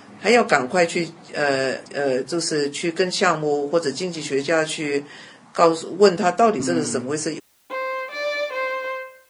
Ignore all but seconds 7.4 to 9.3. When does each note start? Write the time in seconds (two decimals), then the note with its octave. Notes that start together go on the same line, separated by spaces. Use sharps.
7.70 C5
8.11 D5
8.52 C5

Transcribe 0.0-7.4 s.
还要赶快去呃呃，就是去跟项目或者经济学家去告诉问他到底这个是怎么回事。